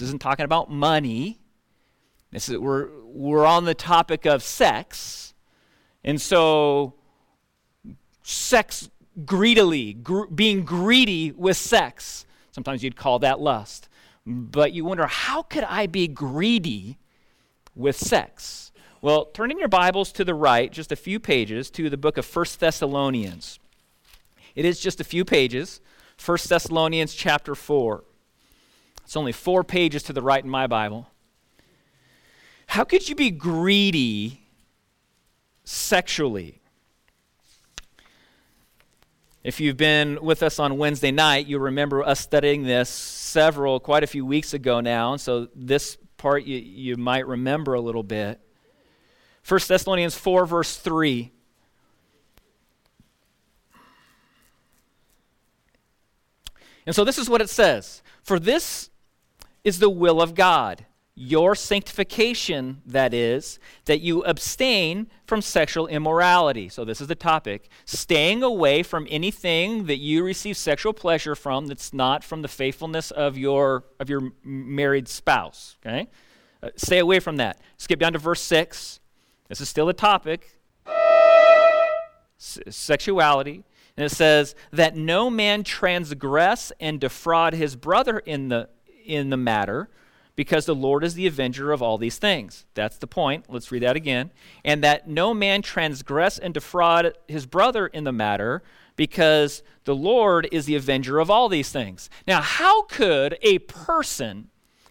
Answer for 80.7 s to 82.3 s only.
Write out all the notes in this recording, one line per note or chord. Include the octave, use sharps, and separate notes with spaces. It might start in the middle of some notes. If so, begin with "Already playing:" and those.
D#5 E5